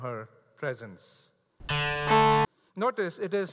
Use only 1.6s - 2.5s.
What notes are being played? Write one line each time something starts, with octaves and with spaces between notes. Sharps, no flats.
D3
A3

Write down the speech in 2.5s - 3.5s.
Notice it is